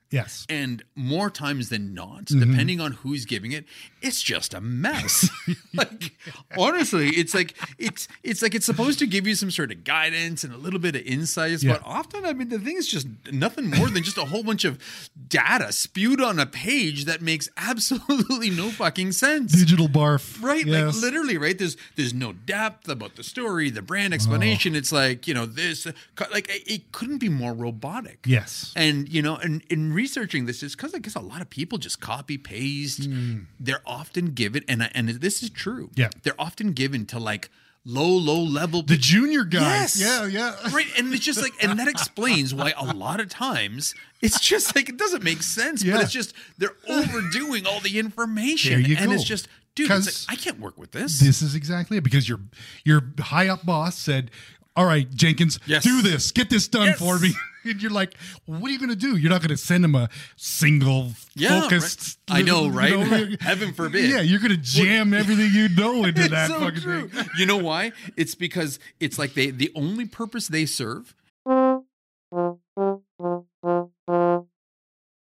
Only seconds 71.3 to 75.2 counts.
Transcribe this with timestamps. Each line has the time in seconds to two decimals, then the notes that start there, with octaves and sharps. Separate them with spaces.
71.47 C4
72.34 F3
72.77 G3
73.21 F3
73.65 F3
74.09 F3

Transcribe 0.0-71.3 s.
yes. And more times than not, Mm-hmm. depending on who's giving it, it's just a mess. like honestly, it's like it's it's like it's supposed to give you some sort of guidance and a little bit of insights, Yeah. but often I mean the thing is just nothing more than just a whole bunch of data spewed on a page that makes absolutely no fucking sense. Digital barf. Right, Yes. like literally, right? There's there's no depth about the story, the brand explanation. Oh. It's like you know this, uh, like it, couldn't be more robotic. Yes. and you know, and in researching this, is because I guess a lot of people just copy paste. They're often given, and I- and this is true. Yeah. they're often given to like low low level The junior guy. Yes. Yeah, yeah. Right. And it's just like, and that explains why a lot of times it's just like, it doesn't make sense, Yeah. but it's just, they're overdoing all the information. There you and go. it's just, dude, it's like, I can't work with this. This is exactly it because your your high up boss said, "All right, Jenkins, Yes. do this. Get this done Yes. for me." And you're like, "What are you going to do? You're not going to send him a single Yeah, focused." right. I know, you right? Heaven forbid. Yeah, you're going to jam everything you know into that so fucking true. thing. You know why? It's because it's like they, the only purpose they serve